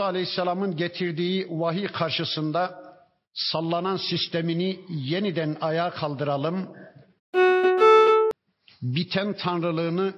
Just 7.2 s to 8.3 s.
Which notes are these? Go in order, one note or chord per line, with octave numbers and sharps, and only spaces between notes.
F#4
A4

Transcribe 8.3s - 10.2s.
biten tanrılığını